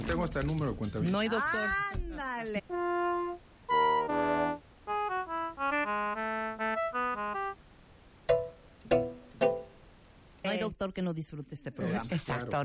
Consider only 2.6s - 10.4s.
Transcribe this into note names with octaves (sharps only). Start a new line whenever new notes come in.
F4
D#2 A#4 B5
E2 D4
G#4
F#4
E4
C#4
D4
G#3
A3
A3
E5
B3
G#3
G4
B4 C#5 D5 E5 C6
B3 E4 F4 C#5 D5 E5
A3 C4 G4 B4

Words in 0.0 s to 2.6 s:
Tengo hasta el número de cuenta. No hay doctor. Ándale.